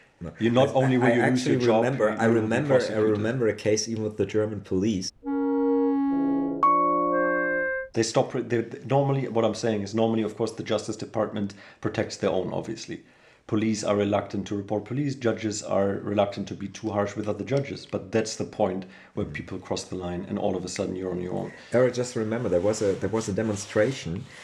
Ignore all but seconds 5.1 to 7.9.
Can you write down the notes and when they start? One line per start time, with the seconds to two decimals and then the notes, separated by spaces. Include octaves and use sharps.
5.25 C#4 A#4
6.09 C#2 G#2 E3
6.63 F3 D4 C#6
7.11 C5